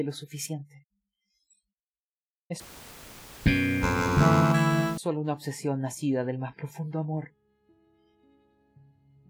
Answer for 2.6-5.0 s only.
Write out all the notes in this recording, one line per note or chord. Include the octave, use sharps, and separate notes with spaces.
F#2 B2 C#4
A1 F2
D3 E3 A3
E4